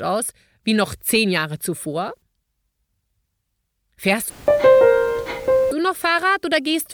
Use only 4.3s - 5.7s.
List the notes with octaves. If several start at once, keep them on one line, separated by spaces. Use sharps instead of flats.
D5
C5
A#4
C5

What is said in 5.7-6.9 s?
du noch Fahrrad oder gehst